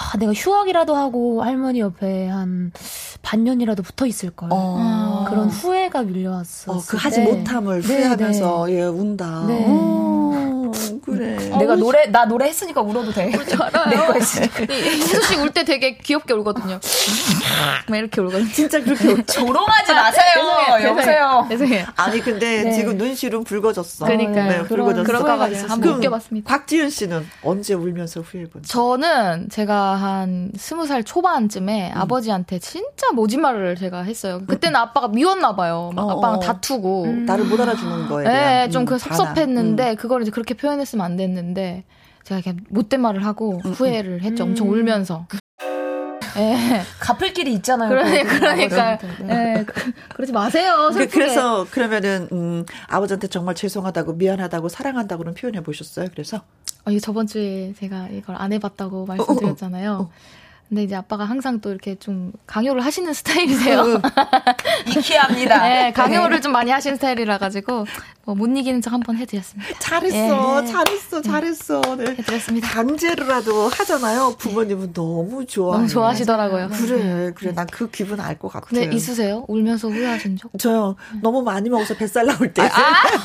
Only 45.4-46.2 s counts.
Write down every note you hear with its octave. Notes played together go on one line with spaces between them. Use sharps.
D4 F#4 C5 D#5